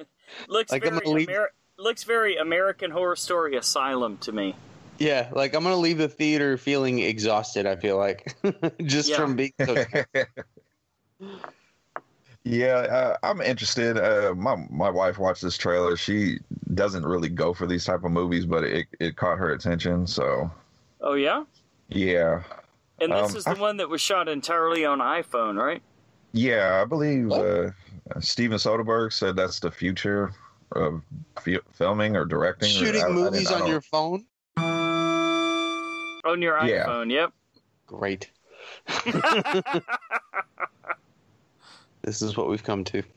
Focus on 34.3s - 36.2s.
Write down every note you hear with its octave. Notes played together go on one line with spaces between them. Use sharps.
E3 E4 D6